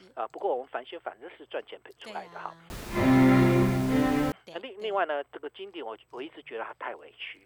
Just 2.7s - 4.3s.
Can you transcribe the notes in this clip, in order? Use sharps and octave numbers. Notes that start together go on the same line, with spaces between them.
C3 G3 F4
D3 C4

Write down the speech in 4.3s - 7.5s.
那另另外呢，这个金鼎我我一直觉得它太委屈。